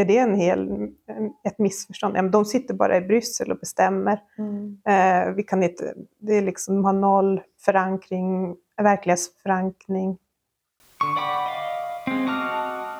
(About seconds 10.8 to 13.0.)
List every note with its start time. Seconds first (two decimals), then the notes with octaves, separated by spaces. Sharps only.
11.01 D3 C#6
11.17 D5 F#5 G5 B5 D6
11.46 D#5 F5
12.07 G#3 C4
12.27 F#4 D#5 A5 D6 F6